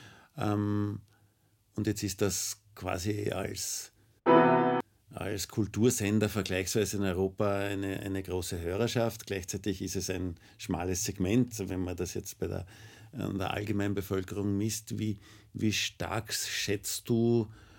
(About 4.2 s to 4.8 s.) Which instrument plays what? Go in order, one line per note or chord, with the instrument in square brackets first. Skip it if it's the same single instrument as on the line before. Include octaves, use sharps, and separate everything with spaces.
[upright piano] C3 E3 B3 F#4 B4